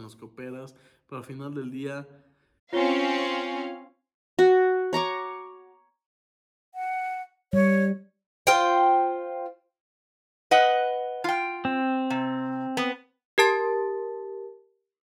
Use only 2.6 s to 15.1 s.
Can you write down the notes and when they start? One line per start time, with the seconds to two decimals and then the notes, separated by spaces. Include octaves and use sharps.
2.73 C4 C#4 F4 C#5 F5 G7
4.39 F#4
4.93 C#5 A#5 C#6 D6
6.75 F#5
7.53 G3 C#5
8.47 F4 C5 G5
10.51 B4 D#5 F#5
11.24 F4 G5
11.65 C4
12.10 C3
12.77 B3
13.38 G4 A#4 A5 A6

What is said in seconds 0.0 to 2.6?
los que operas, pero al final del día